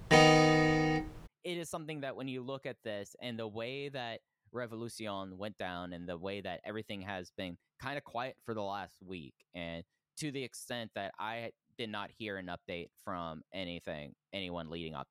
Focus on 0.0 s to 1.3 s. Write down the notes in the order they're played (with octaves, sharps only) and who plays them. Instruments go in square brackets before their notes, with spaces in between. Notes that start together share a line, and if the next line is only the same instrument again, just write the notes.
[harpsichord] D#3 B3 D#4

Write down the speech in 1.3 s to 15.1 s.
it is something that when you look at this and the way that Revolution went down and the way that everything has been kind of quiet for the last week, and to the extent that I did not hear an update from anything, anyone leading up